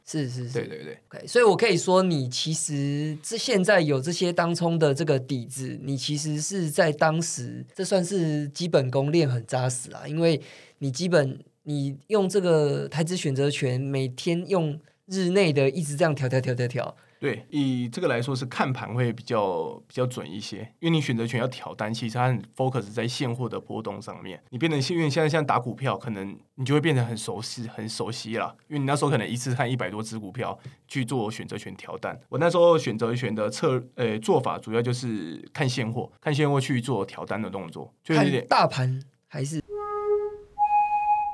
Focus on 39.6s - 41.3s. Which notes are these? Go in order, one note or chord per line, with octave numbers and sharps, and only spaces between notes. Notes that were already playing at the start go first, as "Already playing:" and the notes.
G#4
G#5